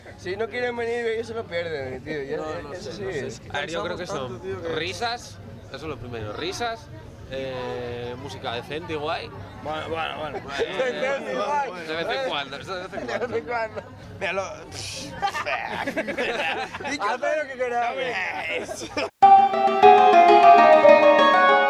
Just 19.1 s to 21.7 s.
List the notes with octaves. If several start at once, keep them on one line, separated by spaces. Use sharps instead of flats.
G4 G5
G4
E5
G4
G#4 F#5
C5
F4
G#4
G4 F5
D#4
D#5
D#4
D5
D#4
C#5
C#5
F#5
G#4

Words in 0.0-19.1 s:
Si no quieren venir, ellos se lo pierden, tío. Ya- No, no eso sé, sí. no sé, es que A ver, yo creo que son tanto, tío, que- risas, eso es lo primero, risas, eh, música decente y guay. Bueno, bueno, bueno. Decente, guay. De vez en cuando, eso de vez en De vez en cuando. cuando. Lo... Que queráis.